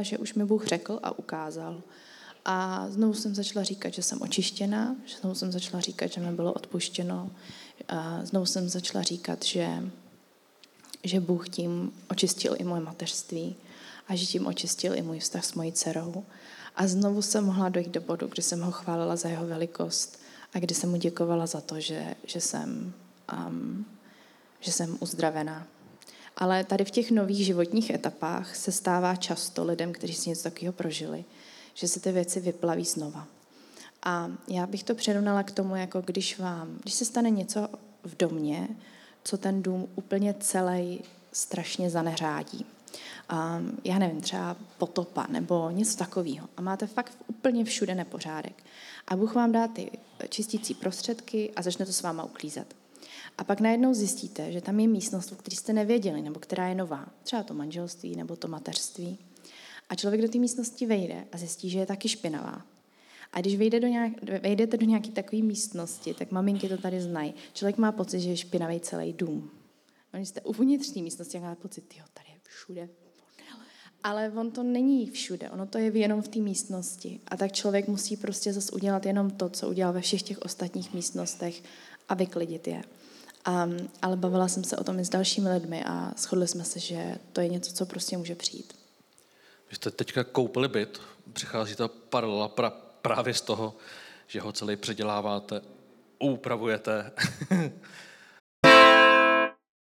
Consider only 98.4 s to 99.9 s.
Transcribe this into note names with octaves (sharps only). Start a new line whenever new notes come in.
A3 C4 E4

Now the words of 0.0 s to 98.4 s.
že už mi Bůh řekl a ukázal. A znovu jsem začala říkat, že jsem očištěná, znovu jsem začala říkat, že mi bylo odpuštěno, a znovu jsem začala říkat, že že Bůh tím očistil i moje mateřství a že tím očistil i můj vztah s mojí dcerou. A znovu jsem mohla dojít do bodu, kdy jsem ho chválila za jeho velikost a kdy jsem mu děkovala za to, že, že, jsem, um, že jsem uzdravená. Ale tady v těch nových životních etapách se stává často lidem, kteří si něco takového prožili, že se ty věci vyplaví znova. A já bych to přirovnala k tomu, jako když vám, když se stane něco v domě, co ten dům úplně celý strašně zaneřádí. Um, já nevím, třeba potopa nebo něco takového. A máte fakt úplně všude nepořádek. A Bůh vám dá ty čistící prostředky a začne to s váma uklízet. A pak najednou zjistíte, že tam je místnost, o které jste nevěděli, nebo která je nová. Třeba to manželství nebo to mateřství. A člověk do té místnosti vejde a zjistí, že je taky špinavá. A když vejde do nějak, vejdete do nějaké takové místnosti, tak maminky to tady znají. Člověk má pocit, že je špinavý celý dům. Oni jste uvnitř té místnosti a máte pocit, jo, tady je všude ale on to není všude, ono to je jenom v té místnosti. A tak člověk musí prostě zase udělat jenom to, co udělal ve všech těch ostatních místnostech a vyklidit je. Um, ale bavila jsem se o tom i s dalšími lidmi a shodli jsme se, že to je něco, co prostě může přijít. Vy jste teďka koupili byt, přichází ta paralela pra, právě z toho, že ho celý předěláváte, upravujete.